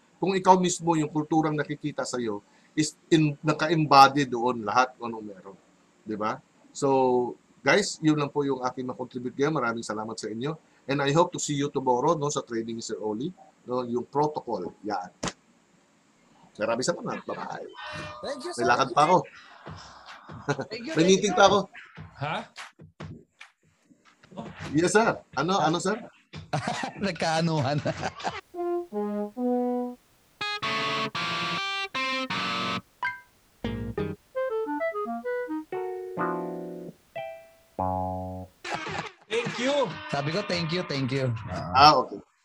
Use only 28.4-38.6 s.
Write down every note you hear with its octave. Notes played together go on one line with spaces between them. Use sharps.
F4
G#3
B3
G#4
C#3 A3
E3 F3
G4
C4
F#2 A#2
B5 G6 C7
A#1 G#2 A#3
F#2 D#3 G3 G#4
C5
A4
D4
E5
G#4
A#3
B4
D#4
F#4 A4 A#4
F3 B3 D4 E4 F#4
E5 G5
F#2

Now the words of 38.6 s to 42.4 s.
Thank you. Sabi ko, thank you, thank you. Ah, Ah, okay.